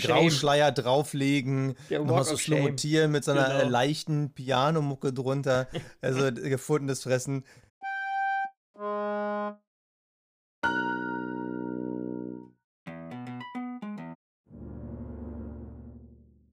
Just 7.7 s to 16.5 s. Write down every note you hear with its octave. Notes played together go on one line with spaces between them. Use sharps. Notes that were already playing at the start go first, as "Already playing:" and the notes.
G5
G#3
B1 A#5 F6 F#6
E2
B2
B2
B5
B3
G#3
E2
G1 D2 A#2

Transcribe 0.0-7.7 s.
Grauschleier drauflegen, nochmal so slow mit so einer Genau. äh, leichten Pianomucke drunter, also gefundenes Fressen.